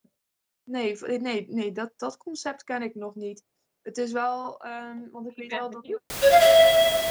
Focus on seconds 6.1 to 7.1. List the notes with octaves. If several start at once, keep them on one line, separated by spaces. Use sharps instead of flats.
C#5
F5
E5